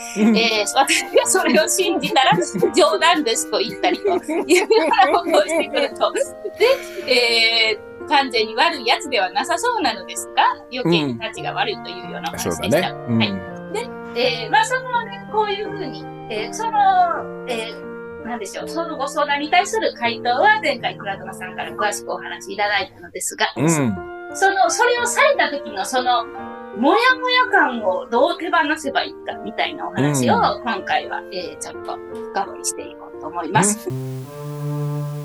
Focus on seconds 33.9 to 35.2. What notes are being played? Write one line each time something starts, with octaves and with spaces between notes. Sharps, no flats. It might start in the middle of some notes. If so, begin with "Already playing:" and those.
Already playing: C3
D3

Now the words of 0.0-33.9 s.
うんえー私がそれを信じたら冗談ですと言ったりというようなことをしてくると。で、えー完全に悪いやつではなさそうなのですが、余計に立ちが悪いというような話でした。だね。うんはいえーまあそのね、こういうふうに、えーその、えーなんでしょう、そのご相談に対する回答は前回倉友さんから詳しくお話しいただいたのですが、うん。その、それをされた時のその、もやもや感をどう手放せばいいかみたいなお話を、うん今回は、えーちょっと深掘りしていこうと思います。